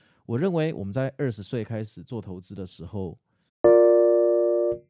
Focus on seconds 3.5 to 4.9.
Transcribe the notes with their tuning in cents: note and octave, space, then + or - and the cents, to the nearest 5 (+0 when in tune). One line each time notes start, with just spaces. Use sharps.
F4 +20 A#4 +0 D5 +0